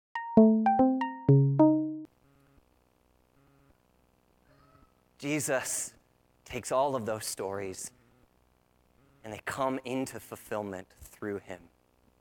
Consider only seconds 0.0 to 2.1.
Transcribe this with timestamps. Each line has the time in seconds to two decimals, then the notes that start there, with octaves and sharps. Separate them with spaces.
0.15 A#5
0.37 A3
0.66 G5
0.79 C4
1.01 A#5
1.29 C#3
1.59 D#4